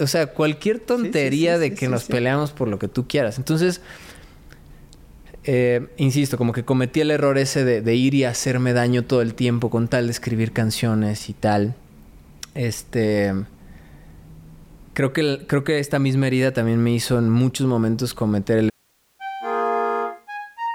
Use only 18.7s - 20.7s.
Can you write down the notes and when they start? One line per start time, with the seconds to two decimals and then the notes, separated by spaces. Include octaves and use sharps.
19.21 G5
19.42 A#3 F4 G#4
20.28 G#5
20.58 A#5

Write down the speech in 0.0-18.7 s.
O sea, cualquier tontería sí, de sí, que nos peleamos por lo que tú quieras. Entonces, eh, insisto, como que cometí el error ese de, de ir y hacerme daño todo el tiempo con tal de escribir canciones y tal. Este. Creo que, creo que esta misma herida también me hizo en muchos momentos cometer el